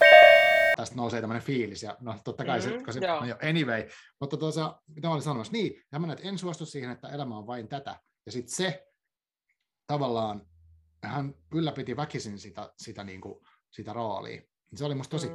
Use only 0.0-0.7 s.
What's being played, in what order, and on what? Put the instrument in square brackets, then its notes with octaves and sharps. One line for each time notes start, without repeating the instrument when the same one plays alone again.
[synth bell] D5 E5 [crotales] G6 A#6 C#7 F7
[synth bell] D#5 F5
D5 E5